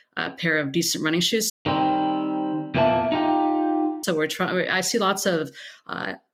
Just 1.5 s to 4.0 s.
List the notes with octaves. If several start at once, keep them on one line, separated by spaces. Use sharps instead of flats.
D#3 G3 C4
E2 A#2 E3 A#3 E5 A5
D#4 F4 G4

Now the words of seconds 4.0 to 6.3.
So we're trying. I see lots of uh,